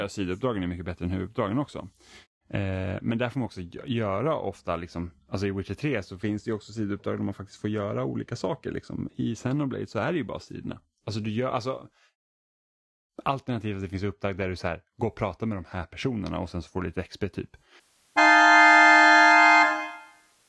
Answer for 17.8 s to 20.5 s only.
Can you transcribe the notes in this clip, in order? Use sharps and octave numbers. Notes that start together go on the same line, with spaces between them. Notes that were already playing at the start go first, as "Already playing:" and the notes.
D#4 F5 G#5 A5 C6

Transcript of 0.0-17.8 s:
Ja, ja, sidouppdragen är mycket bättre än huvuduppdragen också. Eh, men där får man också gö- göra ofta, liksom, alltså i Witcher 3 så finns det ju också sidouppdrag där man faktiskt får göra olika saker. Liksom. I Xenoblade så är det ju bara sidorna. Alltså du gör, alltså Alternativt att det finns uppdrag där du så här, gå och prata med de här personerna och sen så får du lite XP typ.